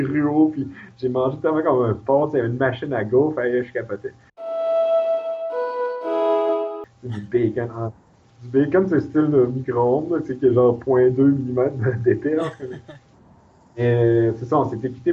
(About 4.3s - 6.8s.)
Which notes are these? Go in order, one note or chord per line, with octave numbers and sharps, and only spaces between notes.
E5
B4
E4 G#4